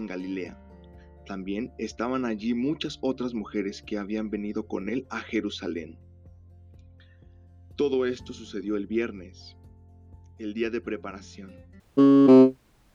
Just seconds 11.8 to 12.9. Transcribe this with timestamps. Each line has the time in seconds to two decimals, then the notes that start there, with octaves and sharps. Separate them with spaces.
11.97 C#3
12.28 C3